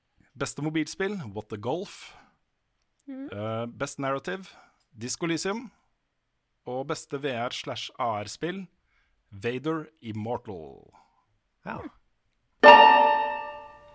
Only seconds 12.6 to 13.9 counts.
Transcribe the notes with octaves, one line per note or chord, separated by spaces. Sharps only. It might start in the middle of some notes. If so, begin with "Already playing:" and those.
D5 A5 A#5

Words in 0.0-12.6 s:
Beste mobilspill, What the Golf. Eh, best narrative, Disco Lysium. Og beste VR slash AR-spill, Vader Immortal. Ja.